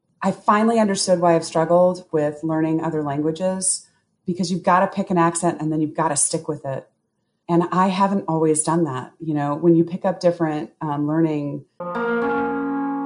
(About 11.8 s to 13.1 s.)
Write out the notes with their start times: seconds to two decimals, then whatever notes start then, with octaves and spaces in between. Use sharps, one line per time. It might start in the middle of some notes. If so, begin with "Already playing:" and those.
Already playing: F3
11.95 A#3
12.22 C#4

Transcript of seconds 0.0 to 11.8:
I finally understood why I've struggled with learning other languages because you've got to pick an accent and then you've got to stick with it. And I haven't always done that. You know, when you pick up different um, learning